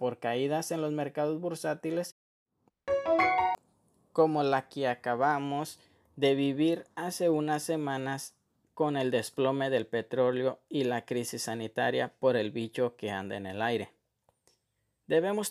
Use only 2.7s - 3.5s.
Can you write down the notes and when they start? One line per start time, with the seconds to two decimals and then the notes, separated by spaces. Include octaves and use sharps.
2.88 C#5
3.06 E4
3.19 B4 F#5 C#6 C7 C#7
3.38 A#5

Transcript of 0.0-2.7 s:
por caídas en los mercados bursátiles,